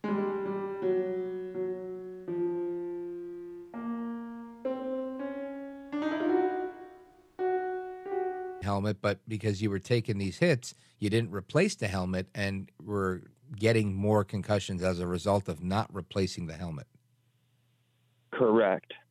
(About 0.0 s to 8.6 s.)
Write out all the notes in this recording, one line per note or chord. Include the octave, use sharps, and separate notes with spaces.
G#3
G3
G3
F#3
F#3
F3
A#3
C4
C#4
D4
D#4
E4
F4
F#4
F#4
G4
F#4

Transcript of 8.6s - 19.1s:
helmet, but because you were taking these hits, you didn't replace the helmet and were getting more concussions as a result of not replacing the helmet. Correct.